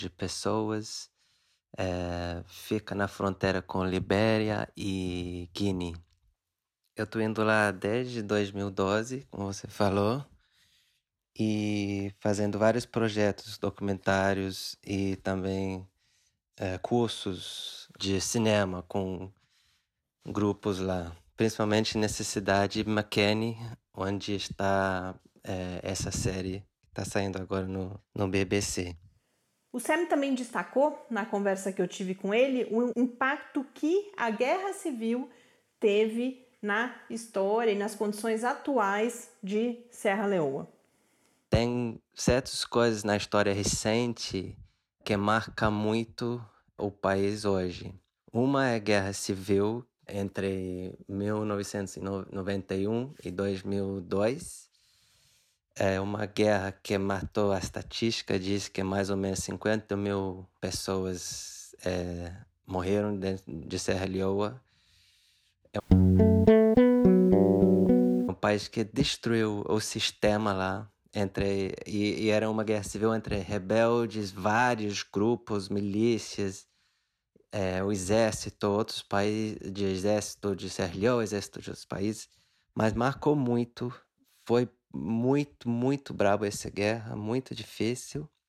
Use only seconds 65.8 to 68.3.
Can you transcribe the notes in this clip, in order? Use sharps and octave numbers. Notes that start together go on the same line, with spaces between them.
F#2
A3
A3
B3
F#3
G2
F#3
B3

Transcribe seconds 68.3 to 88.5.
um país que destruiu o sistema lá, entre e, e, era uma guerra civil entre rebeldes, vários grupos, milícias, é, o exército, outros países, de exército de Leoa, exército de outros países, mas marcou muito, foi muito, muito brabo essa guerra, muito difícil.